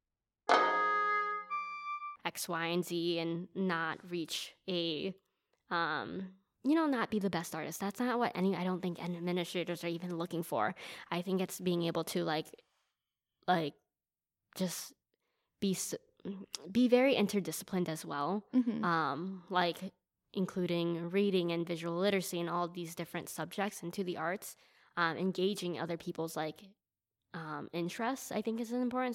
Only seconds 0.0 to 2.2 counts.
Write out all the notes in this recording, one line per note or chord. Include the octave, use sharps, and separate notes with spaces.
F3 F#3 D#4 G#4
D6